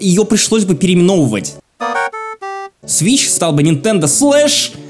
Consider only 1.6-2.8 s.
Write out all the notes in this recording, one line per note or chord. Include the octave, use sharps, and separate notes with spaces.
A#3 B3 D5 D#6
A#4 C#5 F#5 G5
A4
G4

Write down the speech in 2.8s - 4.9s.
Switch стал бы Nintendo Slash...